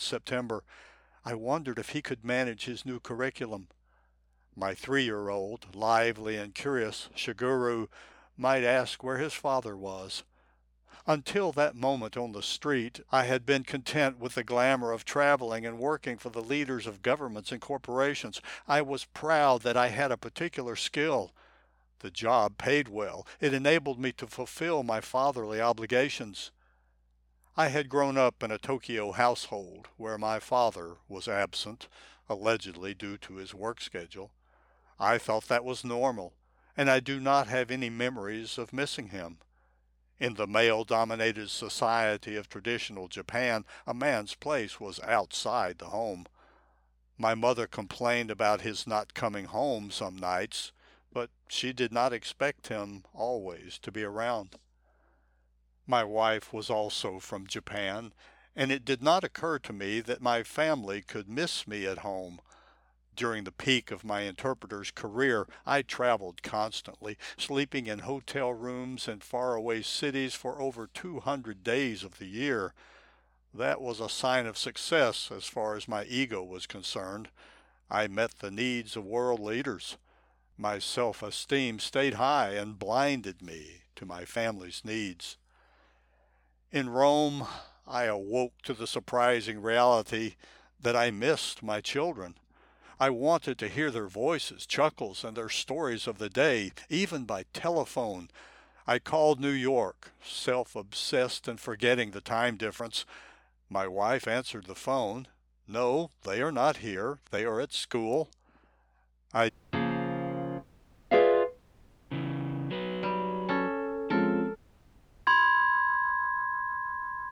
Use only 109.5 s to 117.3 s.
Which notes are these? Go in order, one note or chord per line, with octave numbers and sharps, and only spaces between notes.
C#3 F3 A#3
F4 G#4 B4 D5 E5 F5
C#3 E3
F#3 B4
G3
C#4 A4
F3 G#3 C4 C#4 A4 A#4
B5 C6 G#6